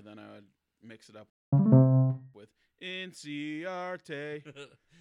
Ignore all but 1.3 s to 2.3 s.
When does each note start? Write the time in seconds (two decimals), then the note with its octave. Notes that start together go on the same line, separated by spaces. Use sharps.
1.53 C#3
1.59 G3
1.66 A3
1.72 C3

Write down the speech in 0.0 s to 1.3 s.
then I would mix it up